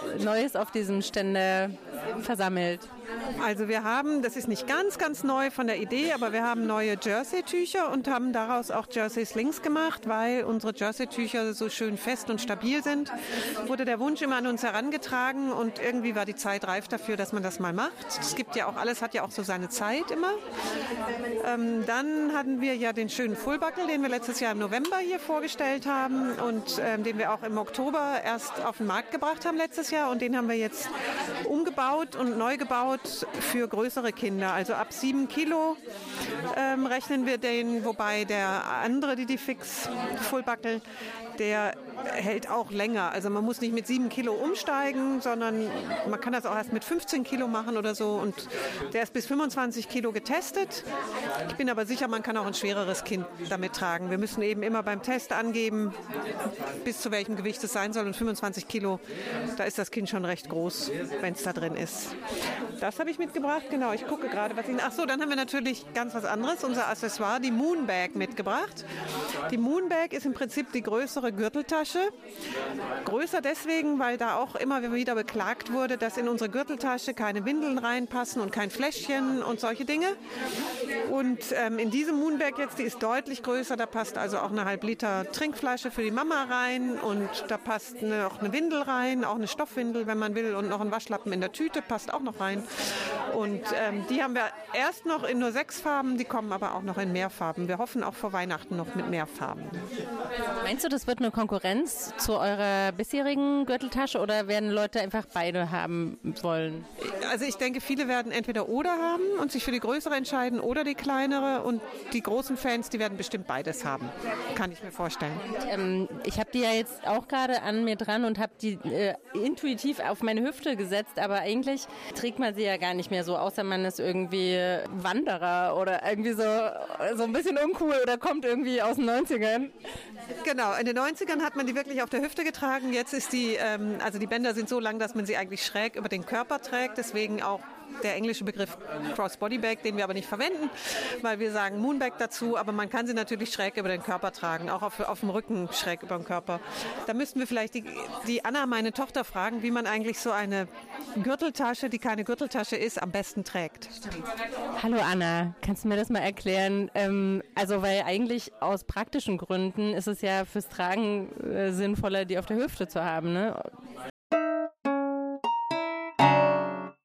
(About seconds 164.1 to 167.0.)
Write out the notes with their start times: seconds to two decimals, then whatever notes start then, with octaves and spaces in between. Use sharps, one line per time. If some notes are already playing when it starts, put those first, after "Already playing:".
164.32 D#4 E5
164.85 C#4
165.44 A#5
165.71 E4
166.19 C#3 F#3 D4 E5 F#5 A#5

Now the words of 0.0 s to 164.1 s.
Neues auf diesem Stände versammelt? Also wir haben, das ist nicht ganz, ganz neu von der Idee, aber wir haben neue Jersey-Tücher und haben daraus auch Jersey-Slings gemacht, weil unsere Jersey-Tücher so schön fest und stabil sind. Wurde der Wunsch immer an uns herangetragen und irgendwie war die Zeit reif dafür, dass man das mal macht. Es gibt ja auch, alles hat ja auch so seine Zeit immer. Ähm, dann hatten wir ja den schönen Fullbuckle, den wir letztes Jahr im November hier vorgestellt haben und ähm, den wir auch im Oktober erst auf den Markt gebracht haben letztes Jahr und den haben wir jetzt umgebaut und neu gebaut für größere Kinder. Also ab sieben Kilo ähm, rechnen wir den, wobei der andere, die die Fix Fullbuckle, der hält auch länger. Also man muss nicht mit sieben Kilo umsteigen, sondern man kann das auch erst mit 15 Kilo machen oder so. Und der ist bis 25 Kilo getestet. Ich bin aber sicher, man kann auch ein schwereres Kind damit tragen. Wir müssen eben immer beim Test angeben, bis zu welchem Gewicht es sein soll. Und 25 Kilo, da ist das Kind schon recht groß, wenn es da drin ist. Das habe ich mitgebracht, genau. Ich gucke gerade, was ich. Ach so, dann haben wir natürlich ganz was anderes, unser Accessoire, die Moonbag mitgebracht. Die Moonbag ist im Prinzip die größere Gürteltasche. Größer deswegen, weil da auch immer wieder beklagt wurde, dass in unsere Gürteltasche keine Windeln reinpassen und kein Fläschchen und solche Dinge. Und ähm, in diesem Moonbag jetzt, die ist deutlich größer, da passt also auch eine halb Liter Trinkflasche für die Mama rein und da passt noch eine Windel rein, auch eine Stoffwindel, wenn man will, und noch ein Waschlappen in der Tüte passt auch noch rein. Und ähm, die haben wir erst noch in nur sechs Farben, die kommen aber auch noch in mehr Farben. Wir hoffen auch vor Weihnachten noch mit mehr Farben. Meinst du, das wird eine Konkurrenz zu eurer bisherigen Gürteltasche oder werden Leute einfach beide haben wollen? Also ich denke, viele werden entweder oder haben und sich für die größere entscheiden oder die kleinere und die großen Fans, die werden bestimmt beides haben. Kann ich mir vorstellen. Ähm, ich habe die ja jetzt auch gerade an mir dran und habe die äh, intuitiv auf meine Hüfte gesetzt, aber eigentlich trägt man sie ja gar nicht mehr so, außer man ist irgendwie Wanderer oder irgendwie so, so ein bisschen uncool oder kommt irgendwie aus den 90ern. Genau, in den 90ern hat man die wirklich auf der Hüfte getragen. Jetzt ist die, ähm, also die Bänder sind so lang, dass man sie eigentlich schräg über den Körper trägt. Deswegen auch der englische Begriff Crossbody Bag, den wir aber nicht verwenden, weil wir sagen Moonbag dazu, aber man kann sie natürlich schräg über den Körper tragen, auch auf, auf dem Rücken schräg über den Körper. Da müssten wir vielleicht die, die Anna, meine Tochter, fragen, wie man eigentlich so eine Gürteltasche, die keine Gürteltasche ist, am besten trägt. Hallo Anna, kannst du mir das mal erklären? Ähm, also weil eigentlich aus praktischen Gründen ist es ja fürs Tragen äh, sinnvoller, die auf der Hüfte zu haben, ne?